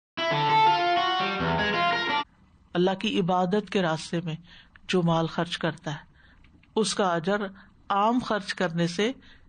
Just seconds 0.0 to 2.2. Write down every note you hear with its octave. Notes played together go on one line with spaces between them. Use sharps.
E4
D3
A4
F4
F#4
G3
E2
G#3
F4
A#4
D4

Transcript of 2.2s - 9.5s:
اللہ کی عبادت کے راستے میں جو مال خرچ کرتا ہے، اس کا اجر عام خرچ کرنے سے